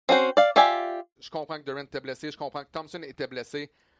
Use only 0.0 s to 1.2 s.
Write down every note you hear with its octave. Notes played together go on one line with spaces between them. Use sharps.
C4 C#4 F#4 C5
D5 F5
F4 G4 D5 E5 G#5